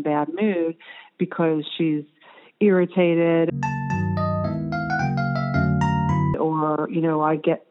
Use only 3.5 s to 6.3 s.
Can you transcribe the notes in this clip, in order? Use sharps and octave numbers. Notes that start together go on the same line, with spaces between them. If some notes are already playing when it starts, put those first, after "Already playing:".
Already playing: C#3 F#3 A#3
A5
G2 D#3 F#3 A5
D#5
D#3 G#3 B3 E4 E5
F5
F#5
C#3 F#3 A#3 G5
F5
E5
F2 D3 F#3 A3 C#4 F5
A#5
F#2 D3 F#3 B3 E4 B5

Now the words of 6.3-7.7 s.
or you know, I get